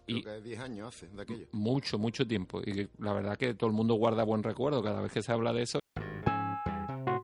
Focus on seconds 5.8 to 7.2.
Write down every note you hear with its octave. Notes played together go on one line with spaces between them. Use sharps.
G#1 G2
G#2 F3 C#4 G#5 E6
E2 G2 G3
C3
A2 F#4 C6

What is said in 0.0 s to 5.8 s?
Y- Creo que 10 años hace de aquello. Mucho, mucho tiempo. Y la verdad que todo el mundo guarda buen recuerdo cada vez que se habla de eso.